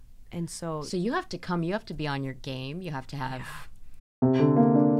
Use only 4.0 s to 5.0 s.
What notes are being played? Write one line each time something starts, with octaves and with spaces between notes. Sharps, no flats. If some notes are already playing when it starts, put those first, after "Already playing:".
C3
D3
A#3
D4